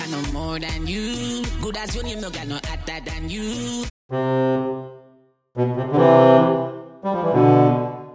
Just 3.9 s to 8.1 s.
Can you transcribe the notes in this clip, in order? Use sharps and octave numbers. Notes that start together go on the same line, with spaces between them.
C3
B2
C3
D3
C3 E3
G3
F3
E3
B2 D3